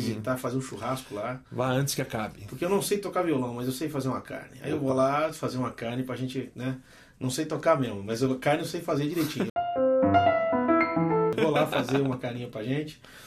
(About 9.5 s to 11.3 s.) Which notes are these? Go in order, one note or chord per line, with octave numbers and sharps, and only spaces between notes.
F5
C4
G2
F5
E5
B3
E4
C7
E3
A4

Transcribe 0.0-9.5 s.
visitar, fazer um churrasco lá. Vá antes que acabe. Porque eu não sei tocar violão, mas eu sei fazer uma carne. Aí eu vou lá fazer uma carne pra gente, né? Não sei tocar mesmo, mas eu, carne eu sei fazer direitinho.